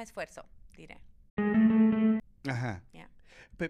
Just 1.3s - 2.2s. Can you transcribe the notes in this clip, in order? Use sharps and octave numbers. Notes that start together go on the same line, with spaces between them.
G#3
A3
A3
A3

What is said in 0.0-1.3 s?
esfuerzo, diré.